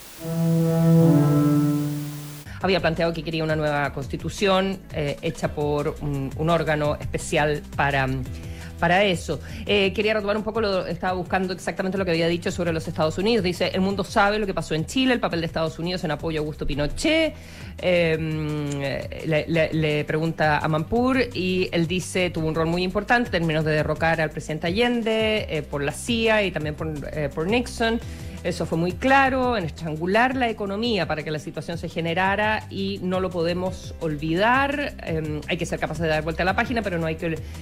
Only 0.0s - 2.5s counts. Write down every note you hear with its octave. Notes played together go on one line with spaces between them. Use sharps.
E3
E3
D3